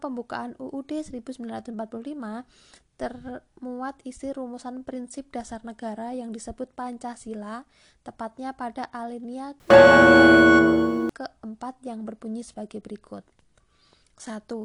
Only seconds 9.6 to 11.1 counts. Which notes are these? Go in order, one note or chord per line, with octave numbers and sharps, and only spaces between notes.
E2 A#2 E4 C#5 A5 C#6 F#6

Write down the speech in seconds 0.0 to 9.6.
pembukaan UUD 1945 termuat isi rumusan prinsip dasar negara yang disebut Pancasila, tepatnya pada alinea